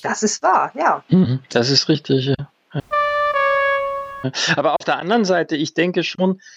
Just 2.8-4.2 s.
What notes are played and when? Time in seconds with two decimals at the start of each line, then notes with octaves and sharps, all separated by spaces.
2.92 D5
3.34 C#5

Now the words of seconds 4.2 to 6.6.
Aber auf der anderen Seite, ich denke schon,